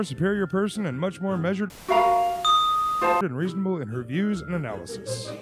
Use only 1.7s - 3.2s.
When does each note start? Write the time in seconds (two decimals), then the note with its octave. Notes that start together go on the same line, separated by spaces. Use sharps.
1.88 F#4 A#4 F5 A#5
2.45 D#6
3.01 F4 C5 F5 A5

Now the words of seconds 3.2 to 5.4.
and reasonable in her views and analysis.